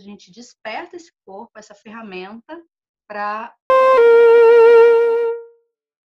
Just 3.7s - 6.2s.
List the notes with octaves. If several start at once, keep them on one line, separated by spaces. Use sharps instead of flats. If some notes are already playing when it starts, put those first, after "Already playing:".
Already playing: C5
A#4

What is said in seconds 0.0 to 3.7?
a gente desperta esse corpo, essa ferramenta, para